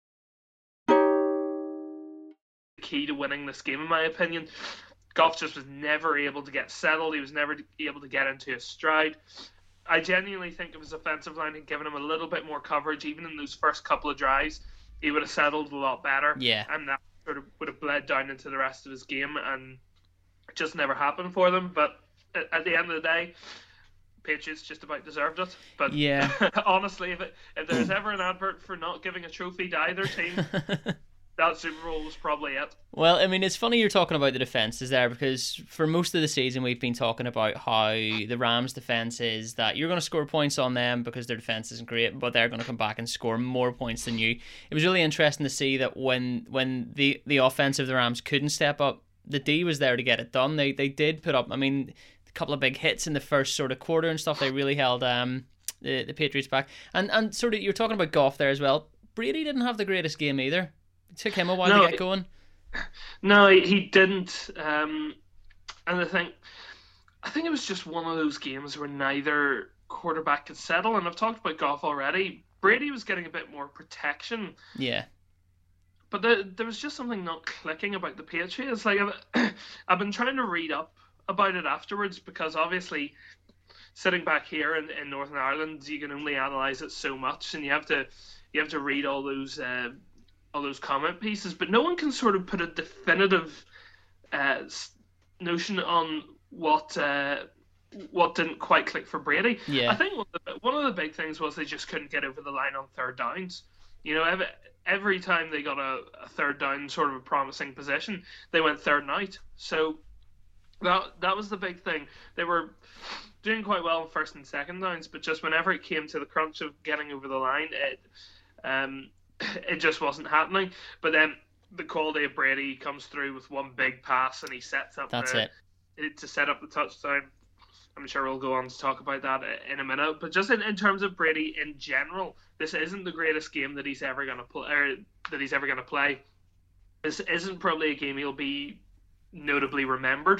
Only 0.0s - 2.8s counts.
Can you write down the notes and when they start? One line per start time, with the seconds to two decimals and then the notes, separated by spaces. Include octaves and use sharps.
0.88 D#4 G4 C#5